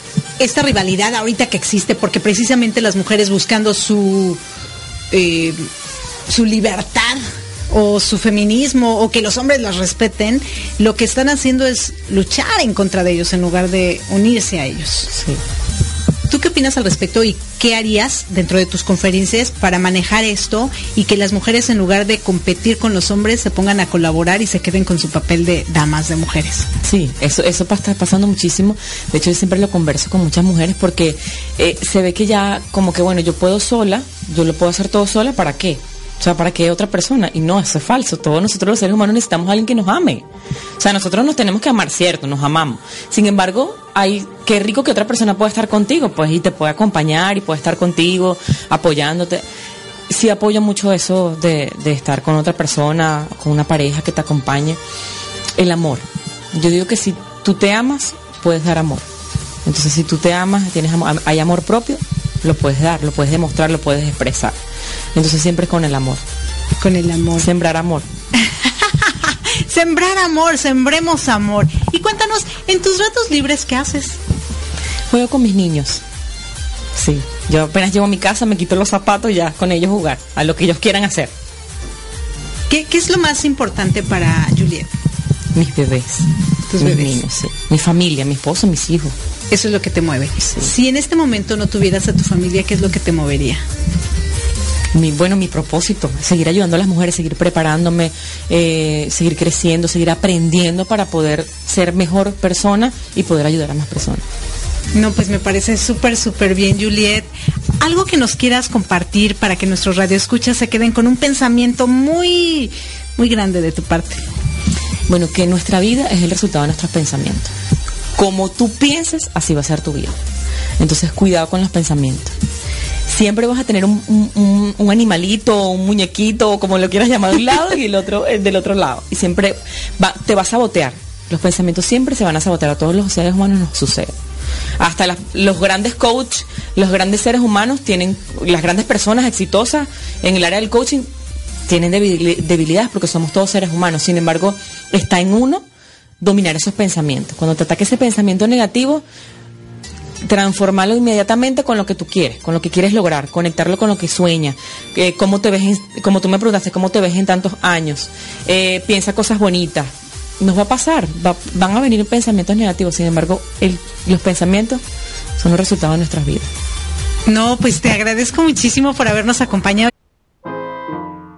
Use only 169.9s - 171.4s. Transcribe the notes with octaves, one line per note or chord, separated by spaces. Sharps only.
A1 C4 G#4 C5 B5
F2 D#3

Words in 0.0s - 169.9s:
esta rivalidad ahorita que existe? Porque precisamente las mujeres buscando su, eh, su libertad o su feminismo o que los hombres las respeten, lo que están haciendo es luchar en contra de ellos en lugar de unirse a ellos. ¿Tú qué opinas al respecto y qué harías dentro de tus conferencias para manejar esto y que las mujeres en lugar de competir con los hombres se pongan a colaborar y se queden con su papel de damas de mujeres? Sí, eso, eso está pasando muchísimo. De hecho, yo siempre lo converso con muchas mujeres porque eh, se ve que ya como que, bueno, yo puedo sola, yo lo puedo hacer todo sola, ¿para qué? O sea, ¿para qué otra persona? Y no, eso es falso. Todos nosotros los seres humanos necesitamos a alguien que nos ame. O sea, nosotros nos tenemos que amar, cierto, nos amamos. Sin embargo, hay qué rico que otra persona pueda estar contigo, pues, y te puede acompañar y puede estar contigo, apoyándote. Sí apoyo mucho eso de, de estar con otra persona, con una pareja que te acompañe. El amor. Yo digo que si tú te amas, puedes dar amor. Entonces, si tú te amas, tienes amor, hay amor propio, lo puedes dar, lo puedes demostrar, lo puedes expresar. Entonces siempre con el amor. Con el amor. Sembrar amor. Sembrar amor, sembremos amor. Y cuéntanos, en tus ratos libres, ¿qué haces? Juego con mis niños. Sí, yo apenas llego a mi casa, me quito los zapatos y ya con ellos jugar, a lo que ellos quieran hacer. ¿Qué, qué es lo más importante para Juliet? Mis bebés. Tus mis bebés. niños, sí. Mi familia, mi esposo, mis hijos. Eso es lo que te mueve. Si en este momento no tuvieras a tu familia, ¿qué es lo que te movería? Mi bueno mi propósito seguir ayudando a las mujeres seguir preparándome eh, seguir creciendo seguir aprendiendo para poder ser mejor persona y poder ayudar a más personas No, pues me parece súper, súper bien, Juliet. Algo que nos quieras compartir para que nuestros radioescuchas se queden con un pensamiento muy, muy grande de tu parte. bueno que nuestra vida es el resultado de nuestros pensamientos como tú pienses así va a ser tu vida entonces cuidado con los pensamientos siempre vas a tener un, un- animalito, un muñequito, como lo quieras llamar de un lado y el otro eh, del otro lado. Y siempre va- te va a sabotear. Los pensamientos siempre se van a sabotear. A todos los seres humanos nos sucede. Hasta los grandes coach, los grandes seres humanos tienen, las grandes personas exitosas en el área del coaching tienen debili- debilidades porque somos todos seres humanos. Sin embargo, está en uno dominar esos pensamientos. Cuando te ataque ese pensamiento negativo, transformarlo inmediatamente con lo que tú quieres, con lo que quieres lograr, conectarlo con lo que sueñas, eh, cómo te ves, en- como tú me preguntaste, cómo te ves en tantos años, Eh, piensa cosas bonitas, nos va a pasar, va- van a venir pensamientos negativos, sin embargo, los pensamientos son los resultados de nuestras vidas. No, pues te agradezco muchísimo por habernos acompañado.